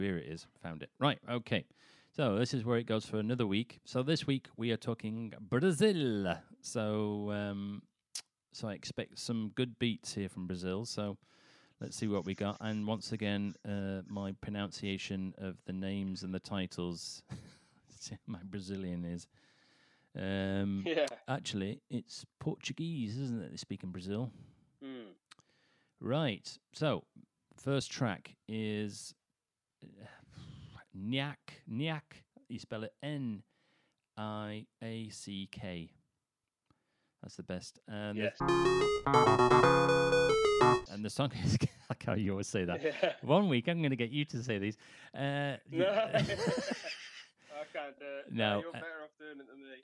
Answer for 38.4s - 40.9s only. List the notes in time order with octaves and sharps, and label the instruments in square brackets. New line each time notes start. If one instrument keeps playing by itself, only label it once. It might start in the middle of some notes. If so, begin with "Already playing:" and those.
Already playing: [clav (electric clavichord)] C#3 F3
[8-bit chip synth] F4
F#4
G#4
[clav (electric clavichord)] C#3
[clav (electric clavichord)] B2 D3 [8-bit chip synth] A4
[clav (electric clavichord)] A2 C#3 [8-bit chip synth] F#4
[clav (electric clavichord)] B2 [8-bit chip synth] F#4
[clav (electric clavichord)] B2 D3 [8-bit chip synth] F#4
[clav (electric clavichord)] C#3 F3 [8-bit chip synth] B4
[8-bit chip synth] B4
B4
A4
G#4
[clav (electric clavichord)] B2 D3 [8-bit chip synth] F#4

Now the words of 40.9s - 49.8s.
the, and the song is, like how you always say that. Yeah. One week I'm going to get you to say these. Uh, No. I can't do it. No, you're better off doing it than